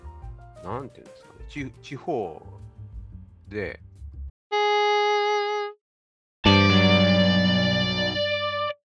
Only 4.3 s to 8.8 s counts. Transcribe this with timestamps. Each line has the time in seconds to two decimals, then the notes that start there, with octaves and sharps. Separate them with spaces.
4.52 G#4
6.46 G2 C5 D5 A5
6.69 B1 F#3